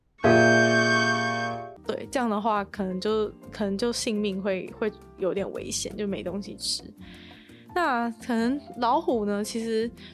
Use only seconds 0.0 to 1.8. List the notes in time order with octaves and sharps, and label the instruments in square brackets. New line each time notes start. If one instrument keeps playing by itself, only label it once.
[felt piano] A#2 [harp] G4 G#4 E5 [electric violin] C#6 G6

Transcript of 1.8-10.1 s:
对，这样的话可能就可能就性命会会有点危险，就没东西吃。那可能老虎呢，其实